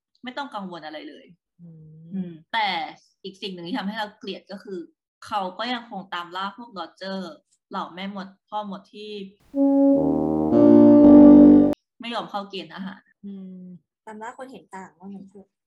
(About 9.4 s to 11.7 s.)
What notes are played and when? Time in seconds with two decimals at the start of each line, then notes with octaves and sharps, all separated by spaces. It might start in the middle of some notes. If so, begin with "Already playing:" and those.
9.56 C#4
9.94 D#2
10.52 A#2 D4
11.03 G1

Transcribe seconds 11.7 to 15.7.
ไม่ยอมเข้าเกณฑ์ทหาร อืมตามล่าคนเห็นต่างว่ามันเถอะ